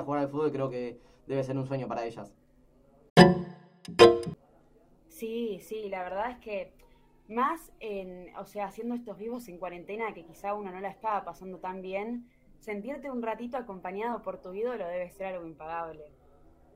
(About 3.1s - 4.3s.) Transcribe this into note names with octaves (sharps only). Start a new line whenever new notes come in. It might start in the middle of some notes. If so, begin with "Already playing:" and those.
D2 F3 F#3 F5 A5 B5
D#4 F4 A#4 C5 E5 F5